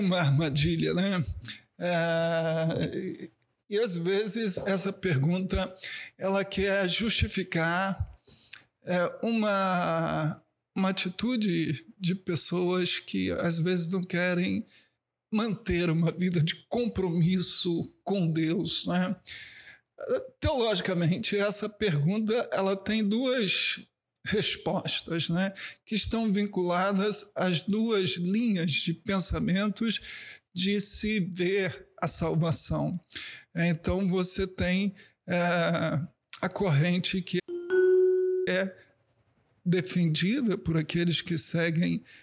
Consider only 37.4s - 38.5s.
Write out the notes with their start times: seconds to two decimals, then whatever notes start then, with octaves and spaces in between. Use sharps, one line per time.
37.48 F4
37.70 F#4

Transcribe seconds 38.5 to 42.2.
é defendida por aqueles que seguem